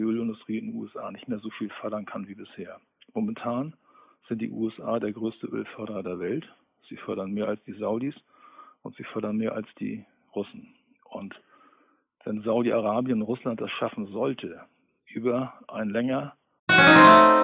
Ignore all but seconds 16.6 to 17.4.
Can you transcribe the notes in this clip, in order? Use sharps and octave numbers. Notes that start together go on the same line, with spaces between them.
F#4
C#4
D#4
C4
A3